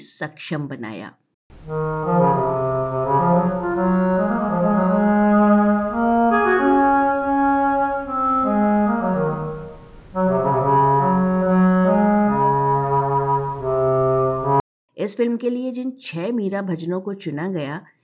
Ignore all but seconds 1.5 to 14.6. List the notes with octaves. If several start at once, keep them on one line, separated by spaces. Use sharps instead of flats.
D#3
F3
C#3
C3
C3
C#3
F3
F#3
F4
F#3
G#3
A#3
G#3
F3
G#3
F#3
G#3
A#3
G#4
F#4
C#4
C#4
C4
G#3
A#3
F#3
D#3
F#3
C3
C#3
C3
C#3
F#3
F#3
G#3
C#3
C3
C#3